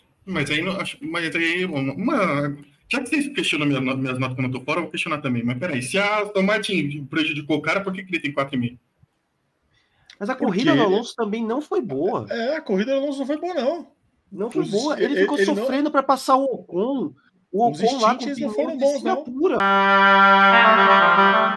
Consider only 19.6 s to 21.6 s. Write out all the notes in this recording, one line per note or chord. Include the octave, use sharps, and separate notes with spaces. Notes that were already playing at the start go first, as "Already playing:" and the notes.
Already playing: G3
A#3
A3
G3
G3
F3
G3
A3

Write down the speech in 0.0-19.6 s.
Mas aí, mas aí uma, já que vocês questionam minhas, minhas notas quando eu tô fora, eu vou questionar também. Mas peraí, se a Aston Martin prejudicou o cara, por que, que ele tem 4,5? Mas a corrida do Alonso também não foi boa. É, a corrida do Alonso não foi boa, não. Não foi boa. Ele, ele ficou ele sofrendo não... para passar o Ocon. O Ocon lá com o pneu foram bons, Singapura.